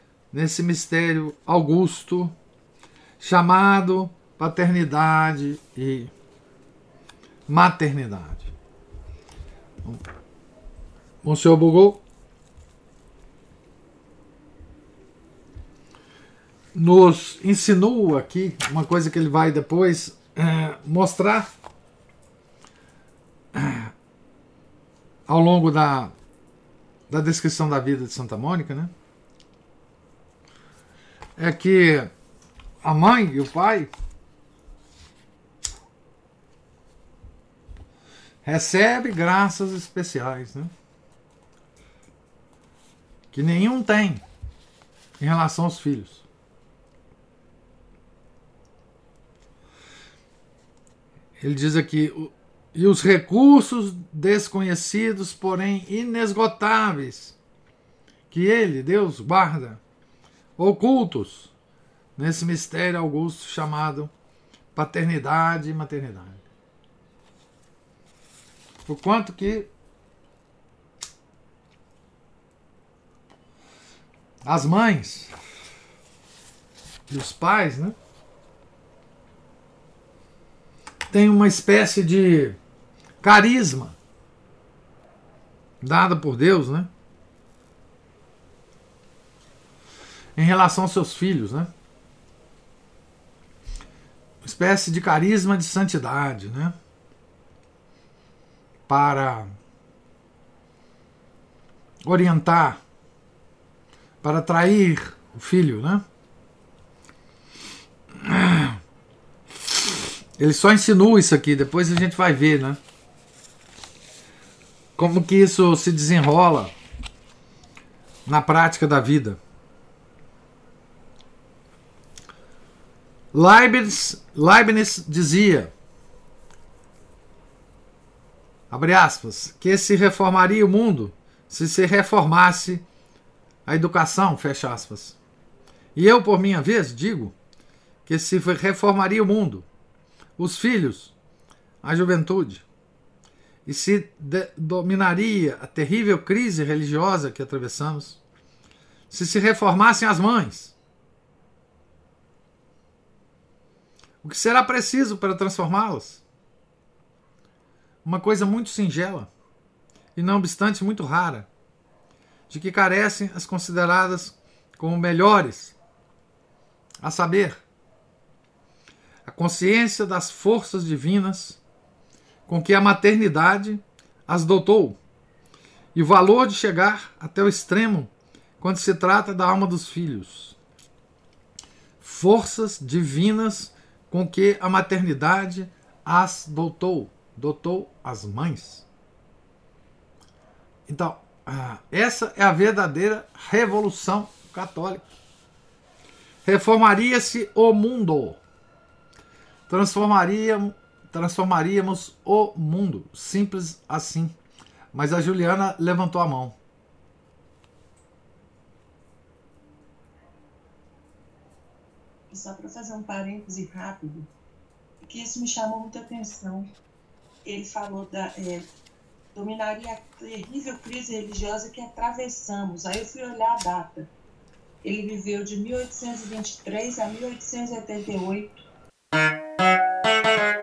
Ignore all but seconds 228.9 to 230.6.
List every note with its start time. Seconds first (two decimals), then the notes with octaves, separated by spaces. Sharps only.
229.13 D#3
229.59 F#3
230.04 A3
230.24 A3
230.37 G#3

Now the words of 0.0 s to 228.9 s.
nesse mistério augusto, chamado paternidade e maternidade. O senhor bugou? Nos ensinou aqui uma coisa que ele vai depois é, mostrar é, ao longo da, da descrição da vida de Santa Mônica, né? É que a mãe e o pai recebe graças especiais, né? Que nenhum tem em relação aos filhos. Ele diz aqui: e os recursos desconhecidos, porém inesgotáveis, que ele, Deus, guarda, ocultos nesse mistério augusto chamado paternidade e maternidade. Por quanto que as mães e os pais, né? Tem uma espécie de carisma dada por Deus, né? Em relação aos seus filhos, né? Uma espécie de carisma de santidade, né? Para orientar, para atrair o filho, né? Ele só insinua isso aqui, depois a gente vai ver, né? Como que isso se desenrola na prática da vida. Leibniz, Leibniz dizia, abre aspas, que se reformaria o mundo se se reformasse a educação, fecha aspas. E eu, por minha vez, digo que se reformaria o mundo os filhos, a juventude, e se dominaria a terrível crise religiosa que atravessamos, se se reformassem as mães. O que será preciso para transformá-las? Uma coisa muito singela, e não obstante muito rara, de que carecem as consideradas como melhores, a saber, a consciência das forças divinas com que a maternidade as dotou e o valor de chegar até o extremo quando se trata da alma dos filhos. Forças divinas com que a maternidade as dotou, dotou as mães. Então, essa é a verdadeira revolução católica. Reformaria-se o mundo transformaríamos, transformaríamos o mundo. Simples assim. Mas a Juliana levantou a mão. Só para fazer um parêntese rápido, que isso me chamou muita atenção. Ele falou da é, dominaria a terrível crise religiosa que atravessamos. Aí eu fui olhar a data. Ele viveu de 1823 a 1888